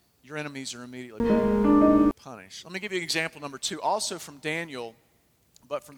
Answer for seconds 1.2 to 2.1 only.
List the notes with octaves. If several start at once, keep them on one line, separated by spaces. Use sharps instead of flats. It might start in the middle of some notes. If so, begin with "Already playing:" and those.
Already playing: A#3
G#3
D4
D#4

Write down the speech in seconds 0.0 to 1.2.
your enemies are immediately